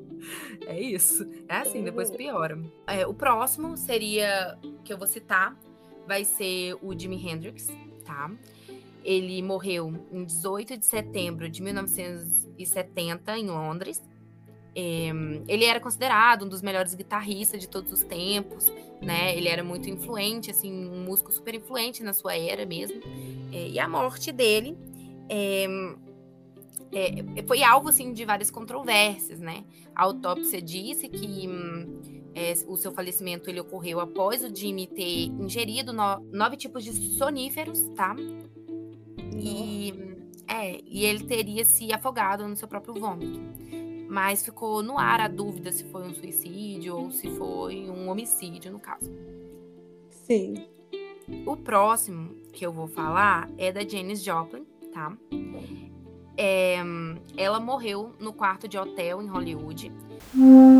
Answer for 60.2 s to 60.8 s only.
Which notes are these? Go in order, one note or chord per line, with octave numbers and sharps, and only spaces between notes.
C4